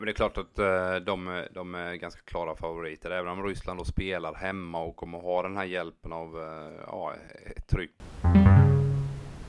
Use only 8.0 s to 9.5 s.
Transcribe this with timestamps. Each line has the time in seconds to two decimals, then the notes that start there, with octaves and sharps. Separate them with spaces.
8.24 F2
8.35 G3
8.46 G2
8.56 C#3